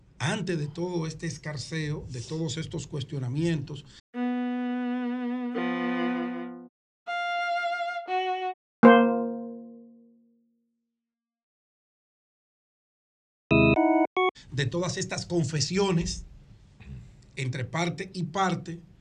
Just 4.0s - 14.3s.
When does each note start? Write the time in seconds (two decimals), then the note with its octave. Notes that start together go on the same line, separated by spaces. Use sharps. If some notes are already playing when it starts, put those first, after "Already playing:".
4.15 B3
5.55 F3 B3
7.07 F5
8.08 F#4
8.83 A#3 C5
13.51 D#2 C3 G#3 E4 D#6 E6
13.76 D#4 E4 F#5
14.17 F#4 C#6